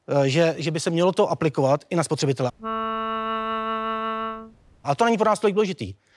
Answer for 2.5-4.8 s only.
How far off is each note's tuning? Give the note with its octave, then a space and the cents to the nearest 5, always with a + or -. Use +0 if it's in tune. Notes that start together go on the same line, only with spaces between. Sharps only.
A3 +15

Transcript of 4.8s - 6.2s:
A to není pro nás tolik důležitý.